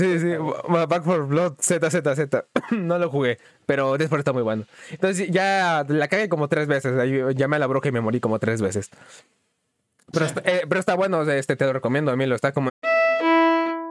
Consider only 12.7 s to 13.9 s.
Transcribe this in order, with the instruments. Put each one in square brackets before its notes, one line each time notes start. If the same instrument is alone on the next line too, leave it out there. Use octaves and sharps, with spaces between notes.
[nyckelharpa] E5
E4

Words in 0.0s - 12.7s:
Sí, sí, Ba- Back for Blood Z, Z, Z. no lo jugué, pero después está muy bueno. Entonces ya la cagué como tres veces. Ahí Llamé a la broca y me morí como tres veces. Pero, está, eh, pero está bueno, este te lo recomiendo, a mí lo está como